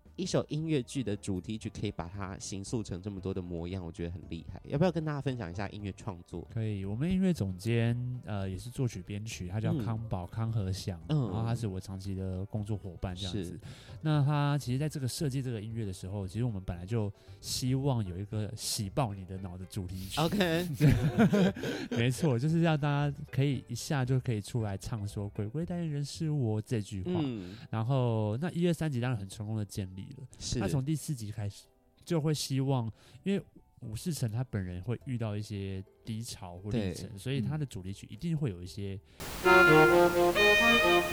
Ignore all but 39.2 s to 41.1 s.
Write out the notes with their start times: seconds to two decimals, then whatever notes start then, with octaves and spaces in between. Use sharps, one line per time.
39.45 F#3 F4
39.68 D#3
39.91 F3
40.14 F3
40.37 G#3 D#5
40.60 A#3
40.83 F3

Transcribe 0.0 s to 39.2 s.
一首音乐剧的主题曲可以把它形塑成这么多的模样，我觉得很厉害。要不要跟大家分享一下音乐创作？可以，我们音乐总监呃也是作曲编曲，他叫康宝、嗯、康和祥，嗯，然后他是我长期的工作伙伴这样子。那他其实在这个设计这个音乐的时候，其实我们本来就希望有一个洗爆你的脑的主题曲。OK，没错，就是让大家可以一下就可以出来唱说“鬼鬼代言人是我”这句话。嗯、然后那一二三集当然很成功的建立。是他从第四集开始就会希望，因为武士成他本人会遇到一些低潮或历程，所以他的主题曲一定会有一些